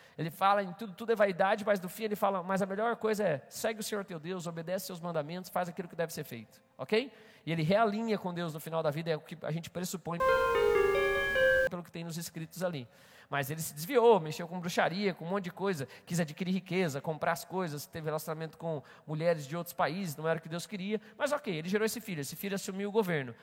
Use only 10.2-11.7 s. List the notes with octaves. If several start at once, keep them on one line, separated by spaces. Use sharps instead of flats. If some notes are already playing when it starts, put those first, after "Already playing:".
Already playing: C5
A#4
G#4
G4
C#5
C#5
C5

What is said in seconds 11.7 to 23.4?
pelo que tem nos escritos ali. Mas ele se desviou, mexeu com bruxaria, com um monte de coisa, quis adquirir riqueza, comprar as coisas, teve relacionamento com mulheres de outros países, não era o que Deus queria. Mas ok, ele gerou esse filho, esse filho assumiu o governo.